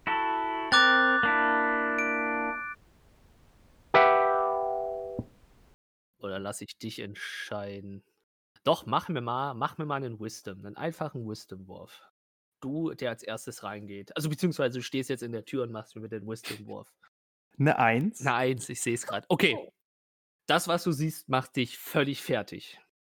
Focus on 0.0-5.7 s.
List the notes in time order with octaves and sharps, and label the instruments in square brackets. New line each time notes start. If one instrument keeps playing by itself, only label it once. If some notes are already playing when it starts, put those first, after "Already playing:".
[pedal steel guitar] E4 F#4 A4
[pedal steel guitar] C4 A#4 [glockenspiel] D6 F#6 A6
[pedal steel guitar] A#3 D4 E4
[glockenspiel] D7
[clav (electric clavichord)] G4 B4 E5 F#5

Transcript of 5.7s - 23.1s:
Oder lasse ich dich entscheiden? Doch, mach mir mal, mach mir mal einen Wisdom, einen einfachen Wisdom-Wurf. Du, der als erstes reingeht. Also beziehungsweise du stehst jetzt in der Tür und machst mir mit den Wisdom-Wurf. Eine Eins? Eine Eins, ich sehe es gerade. Okay. Das, was du siehst, macht dich völlig fertig.